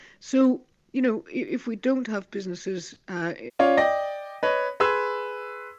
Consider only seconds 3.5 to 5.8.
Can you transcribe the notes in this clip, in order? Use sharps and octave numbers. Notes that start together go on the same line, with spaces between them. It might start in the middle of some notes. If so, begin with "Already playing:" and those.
C#4 F4 C#5 D5 F5
D5 D#5 G5 A#6
B4 C#5 D#5
G#4 B4 C6 E6 G#6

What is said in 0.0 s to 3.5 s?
So you know, if we don't have businesses uh,